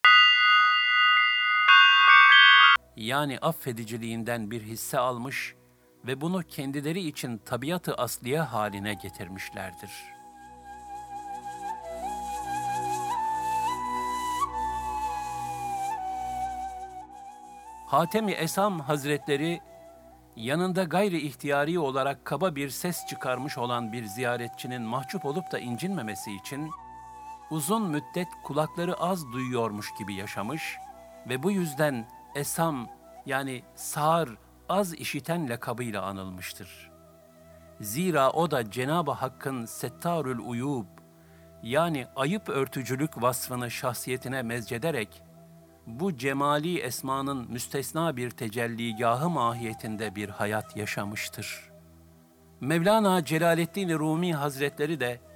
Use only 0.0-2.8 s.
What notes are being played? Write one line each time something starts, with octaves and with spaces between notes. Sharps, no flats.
D#6 F#6 B6 C7 F7
C7
C#6 F#6 G6 C7 F7
D6 F#6 G6 C#7
G6 G#6 B6 G7
D#6 F6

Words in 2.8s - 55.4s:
yani affediciliğinden bir hisse almış ve bunu kendileri için tabiatı asliye haline getirmişlerdir. Hatemi Esam Hazretleri yanında gayri ihtiyari olarak kaba bir ses çıkarmış olan bir ziyaretçinin mahcup olup da incinmemesi için uzun müddet kulakları az duyuyormuş gibi yaşamış ve bu yüzden Esam yani sağır, az işiten lakabıyla anılmıştır. Zira o da Cenab-ı Hakk'ın Settarül Uyub yani ayıp örtücülük vasfını şahsiyetine mezcederek bu cemali esmanın müstesna bir tecelligahı mahiyetinde bir hayat yaşamıştır. Mevlana Celaleddin Rumi Hazretleri de